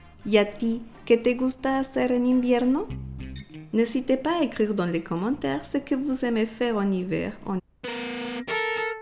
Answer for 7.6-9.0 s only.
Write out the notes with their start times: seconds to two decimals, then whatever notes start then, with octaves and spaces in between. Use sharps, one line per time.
7.84 B3 A#4
8.48 A4 A#4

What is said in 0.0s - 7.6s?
¿Y a ti qué te gusta hacer en invierno? N'hésitez pas à écrire dans les commentaires ce que vous aimez faire en hiver en